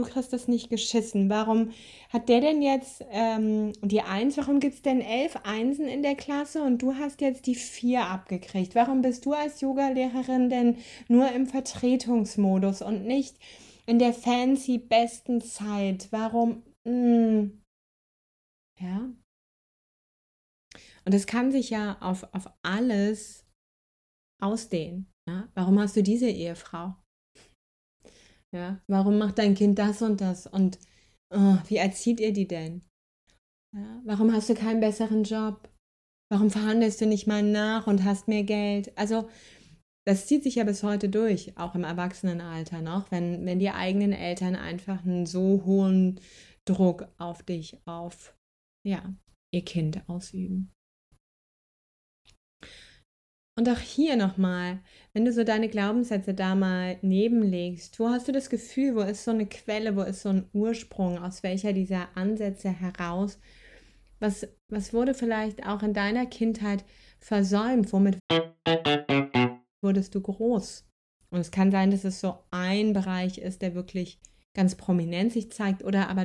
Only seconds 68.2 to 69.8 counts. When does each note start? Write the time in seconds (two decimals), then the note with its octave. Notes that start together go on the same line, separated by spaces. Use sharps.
68.31 E3
68.67 E3
68.86 D3
69.10 C#3
69.35 B2